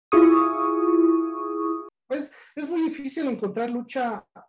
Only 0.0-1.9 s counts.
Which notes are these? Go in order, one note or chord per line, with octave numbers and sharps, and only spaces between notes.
E4 F4 G#4 C#6 D#6